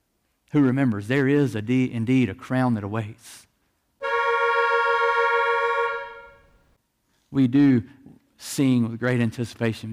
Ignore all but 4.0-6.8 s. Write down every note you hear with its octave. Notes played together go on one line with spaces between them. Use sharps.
A#4 C#5